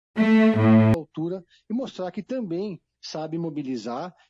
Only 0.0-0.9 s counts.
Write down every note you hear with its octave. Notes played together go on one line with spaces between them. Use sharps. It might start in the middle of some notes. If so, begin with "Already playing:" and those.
A3
A2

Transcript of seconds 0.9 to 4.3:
à altura e mostrar que também sabe mobilizar,